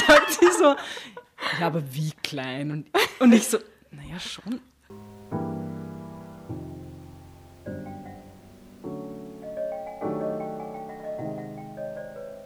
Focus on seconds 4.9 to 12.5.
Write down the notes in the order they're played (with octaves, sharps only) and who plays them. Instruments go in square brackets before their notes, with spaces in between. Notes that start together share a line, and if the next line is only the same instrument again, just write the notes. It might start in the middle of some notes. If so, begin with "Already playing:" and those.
Already playing: [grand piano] G#2 [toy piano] G4
[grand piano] G2 E3 G3 A#3 [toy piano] G#4
[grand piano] F2 C3 D#3
[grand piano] G1 F#2 D3 G3 [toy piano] C5 D5
[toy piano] F5 G5
E5 F#5
[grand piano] D3 F#3 A3 C#4
[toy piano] D#5 F5
C#5 D#5
F5 G5
F#5 G#5
[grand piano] D#3 F#3 A3 D4 G4 [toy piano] F#5 G#5
[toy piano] C#5 D#5
F5 G5
F#5 G#5
F5 G5
E5 F#5
E5
D#5 F5
[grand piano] C3 D#3 G#3 [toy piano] E5 F#5
[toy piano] E5 F#5
F5 G5
C#5 D#5
C5 D5
B4 C#5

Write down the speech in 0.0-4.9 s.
sagt sie so, ja, aber wie klein? Und, und ich so, naja, schon,